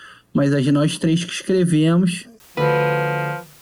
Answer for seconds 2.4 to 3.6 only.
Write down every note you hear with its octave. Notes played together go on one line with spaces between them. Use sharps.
D2 F3 B4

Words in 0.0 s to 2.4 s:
Mas a gente, nós três que escrevemos.